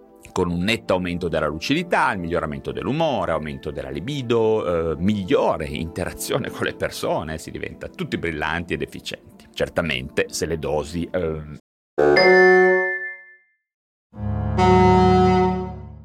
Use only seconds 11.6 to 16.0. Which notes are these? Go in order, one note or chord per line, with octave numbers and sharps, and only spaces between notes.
D2
F#3 A6 C7
D2 G#2
F#3